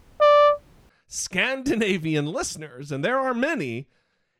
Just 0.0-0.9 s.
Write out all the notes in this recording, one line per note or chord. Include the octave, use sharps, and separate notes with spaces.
D5